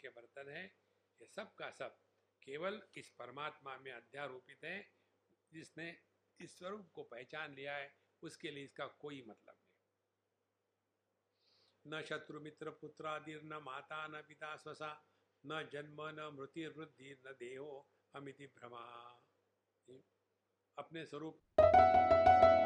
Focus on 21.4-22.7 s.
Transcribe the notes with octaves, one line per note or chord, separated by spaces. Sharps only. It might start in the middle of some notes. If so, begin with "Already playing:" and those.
D#5
E5
F#5
E5
F#5
E5
F#5
E5